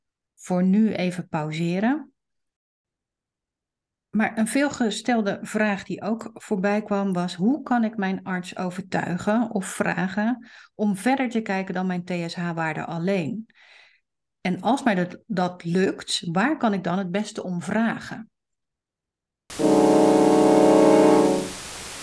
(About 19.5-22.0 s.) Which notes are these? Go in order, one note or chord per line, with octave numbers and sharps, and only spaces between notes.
D3 F#3 G#3 C#4 D#4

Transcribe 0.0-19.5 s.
voor nu even pauzeren. Maar een veelgestelde vraag die ook voorbij kwam was: hoe kan ik mijn arts overtuigen of vragen om verder te kijken dan mijn TSH-waarde alleen? En als mij dat, dat lukt, waar kan ik dan het beste om vragen?